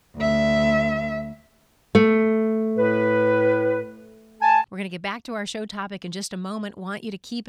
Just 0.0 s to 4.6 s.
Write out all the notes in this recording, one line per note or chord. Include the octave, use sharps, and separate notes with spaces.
D2 E5
A3
A2 B4
G#5 A5